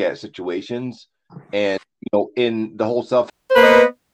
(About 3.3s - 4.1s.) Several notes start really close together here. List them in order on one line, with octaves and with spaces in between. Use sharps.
C5 B4 A#3 D#5 B3